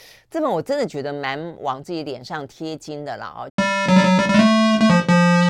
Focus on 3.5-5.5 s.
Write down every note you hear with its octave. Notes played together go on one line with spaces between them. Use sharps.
G3
F#3
G3
F#3
G3
G3
G#3
A3
A3
F3
F3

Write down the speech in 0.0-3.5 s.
这本我真的觉得蛮往自己脸上贴金的了啊！